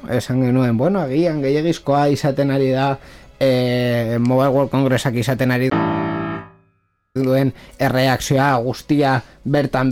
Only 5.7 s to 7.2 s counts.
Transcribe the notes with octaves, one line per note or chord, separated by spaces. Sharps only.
A1 G2 E3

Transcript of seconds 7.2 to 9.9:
duen erreakzioa guztia bertan